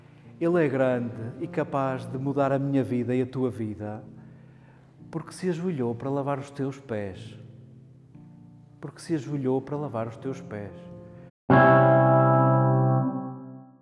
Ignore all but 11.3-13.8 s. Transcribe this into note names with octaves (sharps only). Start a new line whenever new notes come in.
C3 G3 C#4 E4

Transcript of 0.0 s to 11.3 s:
Ele é grande e capaz de mudar a minha vida e a tua vida, porque se ajoelhou para lavar os teus pés. Porque se ajoelhou para lavar os teus pés.